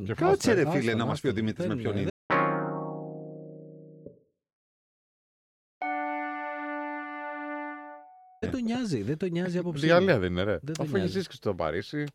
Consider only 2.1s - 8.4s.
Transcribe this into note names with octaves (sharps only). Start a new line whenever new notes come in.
D#3 F#3 C4 C#4 F4
D4 F#5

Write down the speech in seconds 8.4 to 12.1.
Δεν τον νοιάζει, δεν τον νοιάζει από Στη Γαλλία δεν είναι, ρε. Δεν τον Αφού έχεις νοιάζει. ζήσει και στο Παρίσι.